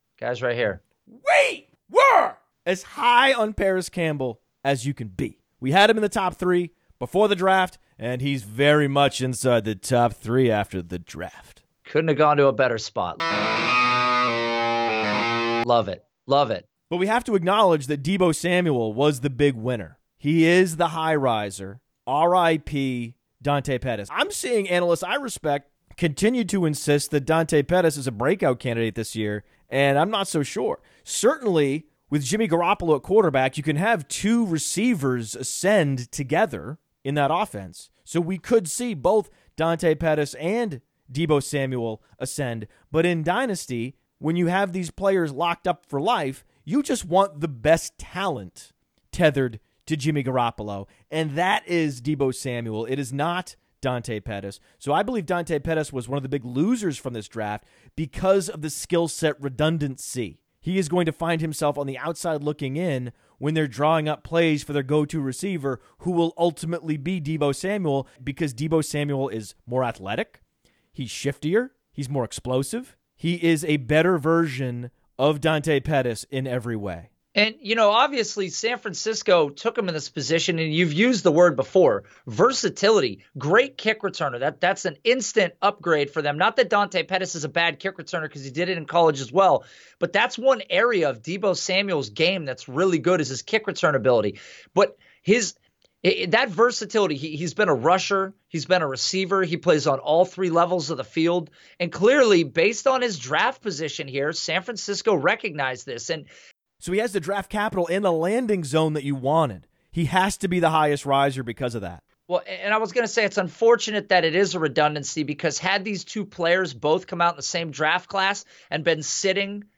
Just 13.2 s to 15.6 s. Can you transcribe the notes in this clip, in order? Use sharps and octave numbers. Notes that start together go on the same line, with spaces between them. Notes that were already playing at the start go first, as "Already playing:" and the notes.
Already playing: E3
G#2
A2
A#2
B2
A#2
A2
G#2
B2
A#2